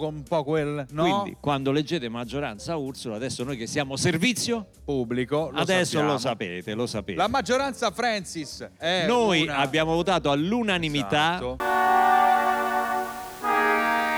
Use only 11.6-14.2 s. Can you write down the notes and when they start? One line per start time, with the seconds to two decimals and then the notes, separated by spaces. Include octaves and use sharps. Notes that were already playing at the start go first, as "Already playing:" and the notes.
Already playing: A#3 D4 F#4
11.86 G4
13.42 A#3 D#4 G4 G#4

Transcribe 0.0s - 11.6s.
con un po' quel no? Quindi, quando leggete maggioranza Ursula, adesso noi che siamo servizio, pubblico lo adesso sappiamo. lo sapete, lo sapete. la maggioranza Francis è Noi una- abbiamo votato all'unanimità Esatto.